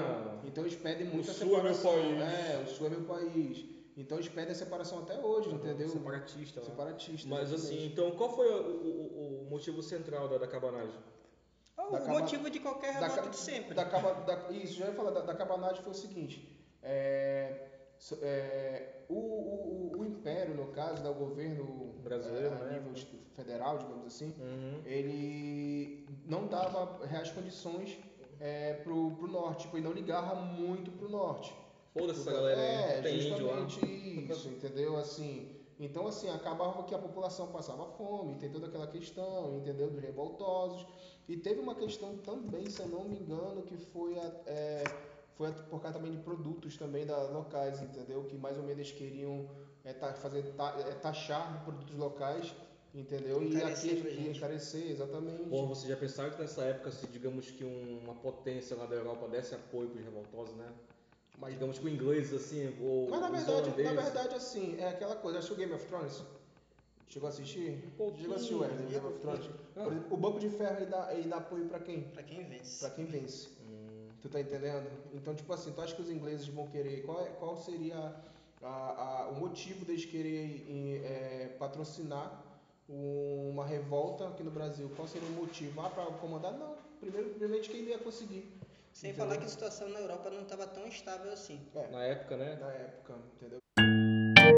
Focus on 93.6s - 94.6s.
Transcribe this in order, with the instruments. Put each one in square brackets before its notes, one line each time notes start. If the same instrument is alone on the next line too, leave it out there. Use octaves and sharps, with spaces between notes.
[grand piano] A2 G#6 F7 [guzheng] F#5
[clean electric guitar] F2 D5 G5 [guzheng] D#3 A#3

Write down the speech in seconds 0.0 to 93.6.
Ah. então eles pedem muito O a Sul é meu separação. país. É, o Sul é meu país. Então eles pedem a separação até hoje, entendeu? Separatista. lá. Separatista. Mas exatamente. assim, então qual foi o, o- o motivo central da, da cabanagem? O Da caba- motivo de qualquer da revolta ca- de sempre. Da, caba- da- isso, já ia falar, da, da cabanagem foi o seguinte, é, é, o, o, o Império, no caso, né, o governo Brasileiro, é, a né? nível federal, digamos assim, Uhum. ele não dava reais condições é, pro, pro norte, tipo, ele não ligava muito pro norte. Foda-se essa galera é, aí, tem índio justamente isso, entendeu? Assim, então assim, acabava que a população passava fome, tem toda aquela questão, entendeu? Dos revoltosos. E teve uma questão também, se eu não me engano, que foi a, é, foi por causa também de produtos também da, locais, entendeu? Que mais ou menos eles queriam é, ta- fazer ta- é, taxar produtos locais, entendeu? Encarecer e aqui encarecer, exatamente. Porra, vocês já pensaram que nessa época, se digamos que um- uma potência lá da Europa desse apoio para os revoltosos, né? Mas- digamos que o inglês, assim, ou Mas na verdade, na verdade, assim, é aquela coisa. Assistiu Game of Thrones? Chegou a assistir? Pouquinho. Chegou a assistir Wesley, Game of Thrones? Ah. Por exemplo, o Banco de Ferro ele dá, ele dá apoio pra quem? Pra quem vence. Pra quem vence. Hum, Tu tá entendendo? Então, tipo assim, tu acha que os ingleses vão querer. Qual, é- qual seria a- a- o motivo deles quererem é, patrocinar uma revolta aqui no Brasil? Qual seria o motivo? Ah, pra comandar? Não. Primeiro, primeiramente, quem ia conseguir. Sem Entendeu? falar que a situação na Europa não estava tão estável assim. É, na época, né? na época, entendeu?